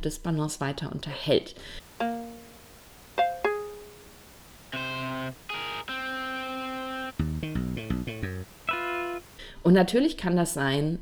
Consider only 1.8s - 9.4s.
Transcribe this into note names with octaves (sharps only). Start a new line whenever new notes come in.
A#3
C5 F5
G#4
C3 C5
G#4 A#4
C4
D#2
D#3
B1
A2
B1
A2
F#2
F4 B4 E5